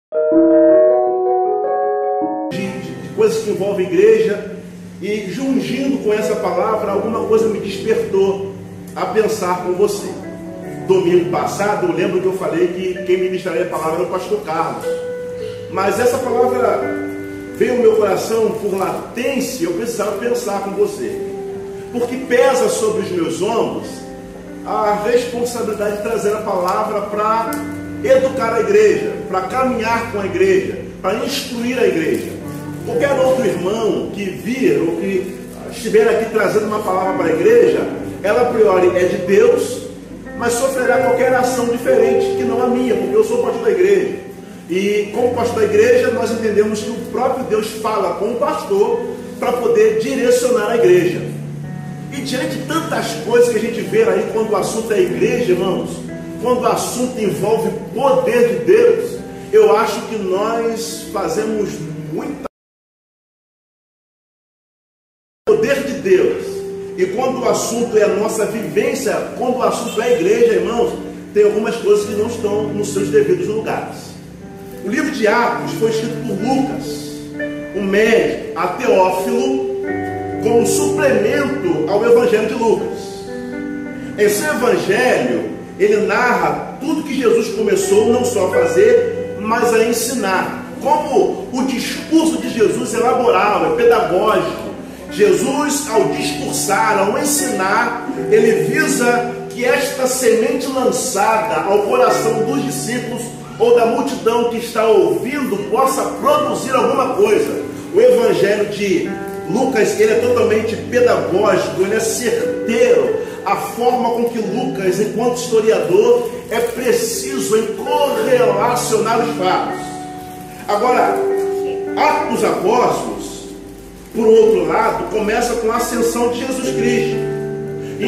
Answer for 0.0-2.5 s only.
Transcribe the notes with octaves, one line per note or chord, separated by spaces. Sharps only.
A#4 D#5
E4
A#4 D#5
F#4
B4 F#5
F#4
B4 F#5
G#4
C#5 F#5
G#4
C#5 F#5
D#4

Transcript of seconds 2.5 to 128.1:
de, de, de coisas que envolvem igreja, e jungindo com essa palavra, alguma coisa me despertou a pensar com você. Domingo passado, eu lembro que eu falei que quem ministraria a palavra era o pastor Carlos. Mas essa palavra veio ao meu coração por latência, eu precisava pensar com você. Porque pesa sobre os meus ombros a responsabilidade de trazer a palavra para educar a igreja, para caminhar com a igreja, para instruir a igreja. Qualquer outro irmão que vir ou que estiver aqui trazendo uma palavra para a igreja, ela a priori é de Deus, mas sofrerá qualquer ação diferente que não a minha, porque eu sou pastor da igreja. E como pastor da igreja, nós entendemos que o próprio Deus fala com o pastor para poder direcionar a igreja. E diante de tantas coisas que a gente vê aí quando o assunto é igreja, irmãos, quando o assunto envolve poder de Deus, eu acho que nós fazemos muita poder de Deus. E quando o assunto é a nossa vivência, quando o assunto é a igreja, irmãos, tem algumas coisas que não estão nos seus devidos lugares. O livro de Atos foi escrito por Lucas, o médico, a Teófilo, como suplemento ao Evangelho de Lucas. Esse Evangelho, ele narra tudo que Jesus começou não só a fazer, mas a ensinar. Como o discurso de Jesus elaborava, é pedagógico. Jesus, ao discursar, ao ensinar, ele visa que esta semente lançada ao coração dos discípulos ou da multidão que está ouvindo possa produzir alguma coisa. O evangelho de Lucas, ele é totalmente pedagógico, ele é certeiro. A forma com que Lucas, enquanto historiador, é preciso em correlacionar os fatos. Agora, Atos Apóstolos, por outro lado, começa com a ascensão de Jesus Cristo. É